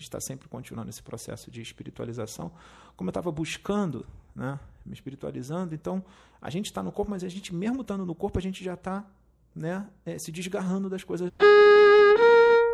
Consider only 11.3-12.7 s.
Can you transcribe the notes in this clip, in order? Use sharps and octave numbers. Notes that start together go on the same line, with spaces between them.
G#4
A#4